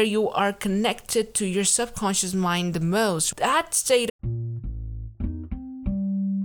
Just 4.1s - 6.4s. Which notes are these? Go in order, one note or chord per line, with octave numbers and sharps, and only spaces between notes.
A#2
A1
E2 D#4
C4
G3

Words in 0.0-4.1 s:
you are connected to your subconscious mind the most. That state